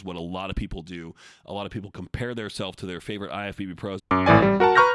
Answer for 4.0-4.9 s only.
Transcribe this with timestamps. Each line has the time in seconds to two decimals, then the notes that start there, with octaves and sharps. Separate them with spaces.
4.11 F#2 D6
4.26 G#1 A2 E3 D5 G#5
4.42 G3
4.60 F#4 A#4 F#5 A5
4.75 B4 A#5 C#6 F6 G6 A#6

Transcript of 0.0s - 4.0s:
what a lot of people do. A lot of people compare themselves to their favorite IFBB pros.